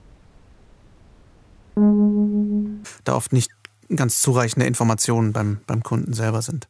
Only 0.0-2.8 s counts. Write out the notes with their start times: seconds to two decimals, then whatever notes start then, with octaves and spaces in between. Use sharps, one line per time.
1.77 G#3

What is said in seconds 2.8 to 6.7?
da oft nicht ganz zureichende Informationen beim, beim Kunden selber sind.